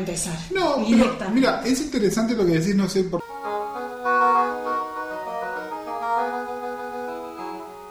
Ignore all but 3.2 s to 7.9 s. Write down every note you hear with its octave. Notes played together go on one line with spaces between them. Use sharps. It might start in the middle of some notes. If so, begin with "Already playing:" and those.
Already playing: A#4
C#4
G#3 G#4
C#4
B3 G#4
B3
F#4 B4
B3 A#4
B3 G#4
D#4
F#4 A#4
D#4
D#4 B4
F#3 D#5
A#3 D#5
F#3 B4
D#4 A#4
D#4 G#4
A#3 G#4
A#3 A#4
B3 G#4
B3
B3
B3
B3
B3
E4
E4
F#3 G#4
F#3
F#3